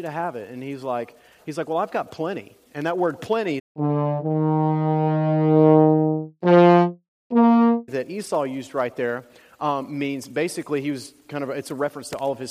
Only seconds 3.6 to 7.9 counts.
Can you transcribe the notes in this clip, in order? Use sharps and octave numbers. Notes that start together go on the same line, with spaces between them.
D3
D#3
F3
A#3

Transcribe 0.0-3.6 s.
you to have it. And he's like, he's like, Well, I've got plenty. And that word plenty